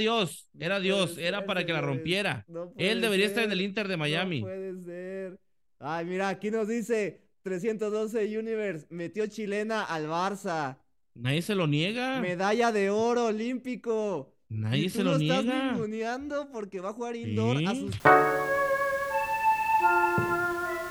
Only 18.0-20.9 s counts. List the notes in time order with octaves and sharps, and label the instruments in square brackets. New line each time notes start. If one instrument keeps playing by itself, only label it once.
[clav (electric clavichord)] D3 D#4 F#4 [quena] C#5
[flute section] A5
[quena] F4
[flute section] E5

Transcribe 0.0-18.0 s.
Dios, era Dios, era para que la rompiera. Él debería estar en el Inter de Miami. No puede ser. Ay, mira, aquí nos dice 312 Universe, metió chilena al Barça. Nadie se lo niega. Medalla de oro olímpico. Nadie se lo, niega. estás porque va a jugar indoor a sus